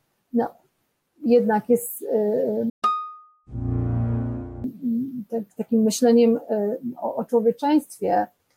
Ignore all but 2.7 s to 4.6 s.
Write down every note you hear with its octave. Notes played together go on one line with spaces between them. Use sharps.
D#6
A#1 F2